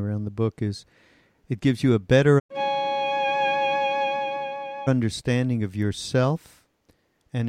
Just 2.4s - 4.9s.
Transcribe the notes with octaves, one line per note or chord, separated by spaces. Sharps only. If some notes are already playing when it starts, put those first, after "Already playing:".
C#5 G#5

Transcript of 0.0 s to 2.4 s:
around the book, is it gives you a better